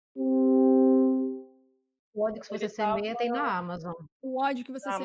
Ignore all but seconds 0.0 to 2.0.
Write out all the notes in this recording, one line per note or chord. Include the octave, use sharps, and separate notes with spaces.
C4 G4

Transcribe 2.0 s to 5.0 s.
O ódio que você semeia tem na Amazon. O ódio que você Amazon.